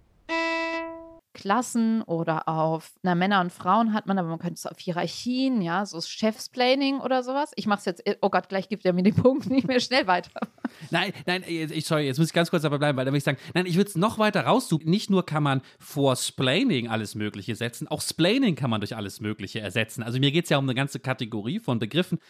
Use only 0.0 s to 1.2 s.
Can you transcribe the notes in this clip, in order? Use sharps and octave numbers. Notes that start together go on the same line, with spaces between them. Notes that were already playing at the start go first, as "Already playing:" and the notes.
E4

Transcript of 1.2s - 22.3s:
Klassen oder auf, na, Männer und Frauen hat man, aber man könnte es auf Hierarchien, ja, so Chefsplaining oder sowas. Ich mache es jetzt, oh Gott, gleich gibt er mir den Punkt nicht mehr schnell weiter. Nein, nein, ich, sorry, jetzt muss ich ganz kurz dabei bleiben, weil da will ich sagen, nein, ich würde es noch weiter raussuchen. Nicht nur kann man vor Splaining alles Mögliche setzen, auch Splaining kann man durch alles Mögliche ersetzen. Also mir geht es ja um eine ganze Kategorie von Begriffen.